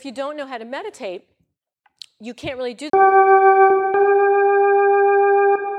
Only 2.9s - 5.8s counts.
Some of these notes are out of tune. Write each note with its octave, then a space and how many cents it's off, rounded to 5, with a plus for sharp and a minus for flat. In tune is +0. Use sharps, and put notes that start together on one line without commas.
G4 -25
G4 +35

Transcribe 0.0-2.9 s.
you don't know how to meditate, you can't really do